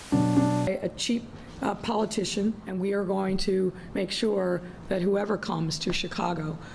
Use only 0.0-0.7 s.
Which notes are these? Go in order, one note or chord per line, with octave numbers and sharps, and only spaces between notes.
B2 F#3 D4
D4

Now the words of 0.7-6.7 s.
a cheap uh, politician, and we are going to make sure that whoever comes to Chicago,